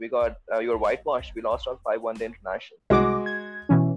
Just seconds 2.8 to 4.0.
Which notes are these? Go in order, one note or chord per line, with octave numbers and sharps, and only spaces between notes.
C2 G#3 F#4 D6
G#6
B2 E3 C#4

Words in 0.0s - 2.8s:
We got uh, you were whitewashed. We lost on five one day international.